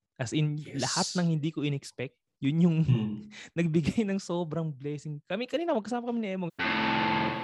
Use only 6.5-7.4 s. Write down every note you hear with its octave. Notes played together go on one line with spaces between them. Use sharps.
F2 A2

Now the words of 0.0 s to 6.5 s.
As in Yes. lahat ng hindi ko in-expect, yun yung Hmm. nagbigay ng sobrang blessing. Kami kanina magkasama kami ni Emong.